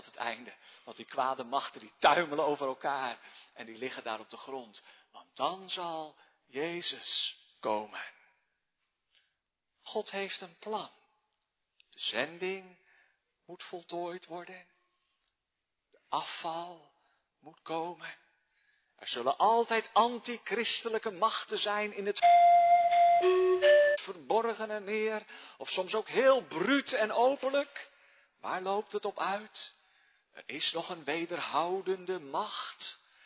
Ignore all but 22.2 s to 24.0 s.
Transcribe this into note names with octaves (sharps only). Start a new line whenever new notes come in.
F5
F5
F#4
D5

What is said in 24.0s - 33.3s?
verborgene meer, of soms ook heel bruut en openlijk. Waar loopt het op uit? Er is nog een wederhoudende macht,